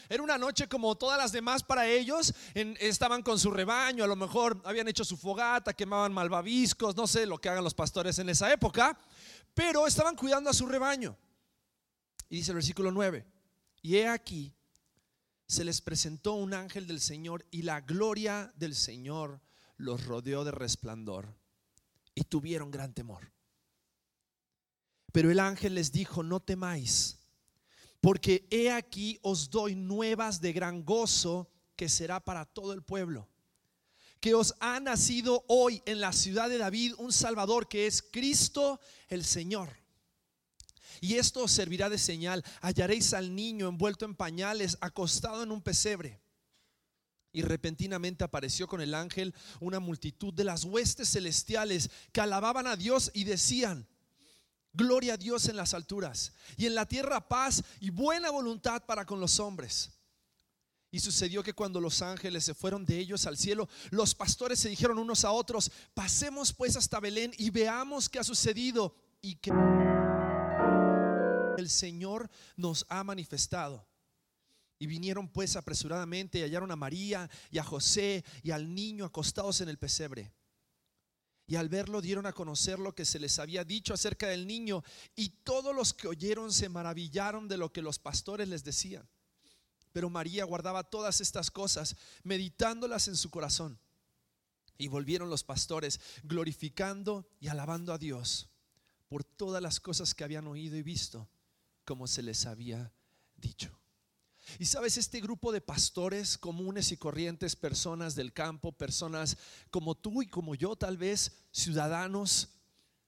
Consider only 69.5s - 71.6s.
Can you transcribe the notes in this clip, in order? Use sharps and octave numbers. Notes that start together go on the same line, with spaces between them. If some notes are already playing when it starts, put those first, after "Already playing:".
Already playing: E2 B2 F#3
D#5
E5
E5
E5
D#5
D#5
F#3 A3 D4 F4 A#4 E5
D#5
C#5
C5
B4